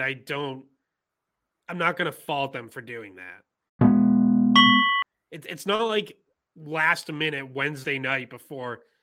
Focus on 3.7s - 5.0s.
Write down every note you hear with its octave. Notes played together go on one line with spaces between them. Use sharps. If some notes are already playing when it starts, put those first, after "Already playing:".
B2 G#3 B3
C#6 B6 F#7